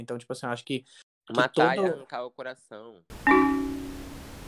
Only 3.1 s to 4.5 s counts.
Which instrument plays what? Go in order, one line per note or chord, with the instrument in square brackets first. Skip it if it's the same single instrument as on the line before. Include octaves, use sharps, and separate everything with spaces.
[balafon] C#4 D#4 F#4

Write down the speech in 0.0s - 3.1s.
Então, tipo assim, eu acho que. que Matar todo... e arrancar o coração.